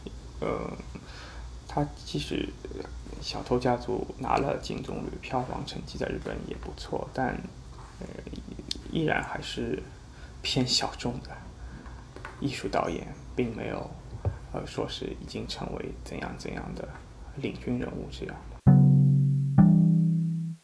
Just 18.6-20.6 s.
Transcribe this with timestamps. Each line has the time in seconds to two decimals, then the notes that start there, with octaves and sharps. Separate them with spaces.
18.67 C#3 F#3 B3
19.58 E3 G3 D4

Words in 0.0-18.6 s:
呃，他即使小偷家族拿了金棕榈，票房成绩在日本也不错，但呃，依然还是偏小众的艺术导演，并没有呃说是已经成为怎样怎样的领军人物这样。